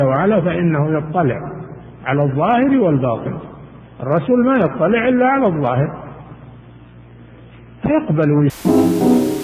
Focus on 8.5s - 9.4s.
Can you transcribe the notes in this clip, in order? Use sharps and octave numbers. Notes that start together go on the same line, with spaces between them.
G#2 F3 G#3 C4 E4
C#3 F#3 B3 D#4 G4